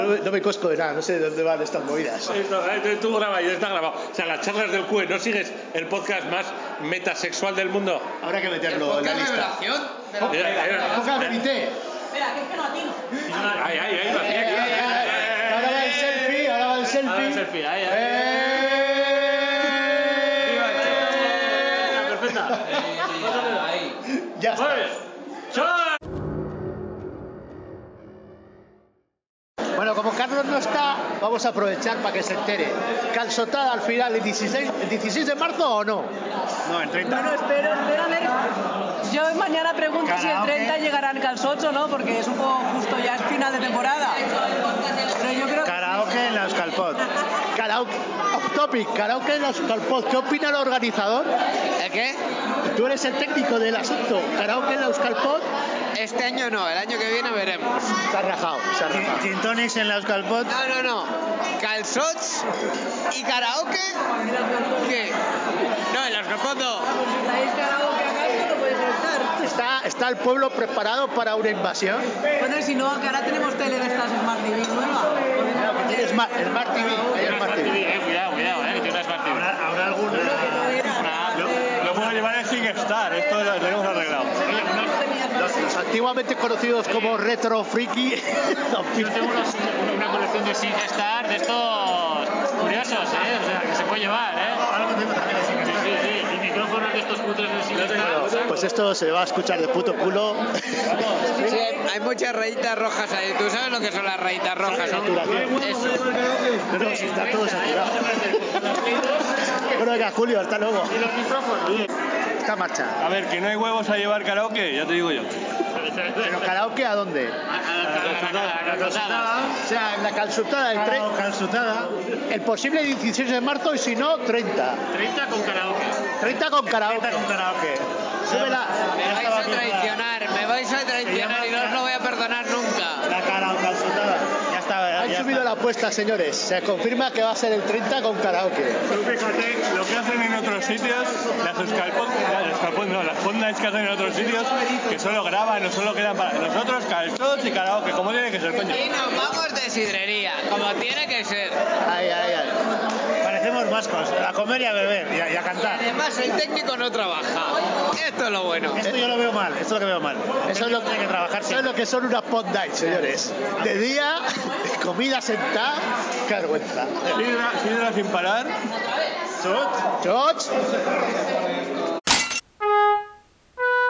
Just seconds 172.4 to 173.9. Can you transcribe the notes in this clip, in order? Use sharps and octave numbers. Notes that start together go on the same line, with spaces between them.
G#4
B4